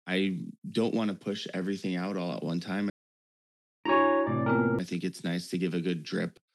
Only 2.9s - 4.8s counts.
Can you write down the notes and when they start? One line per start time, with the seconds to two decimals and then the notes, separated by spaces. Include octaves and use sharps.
3.85 D4 E4 F#4 C#5 G#5 A#5
4.27 A2 C3 E3 D5
4.46 A#3 B3 F4 A#4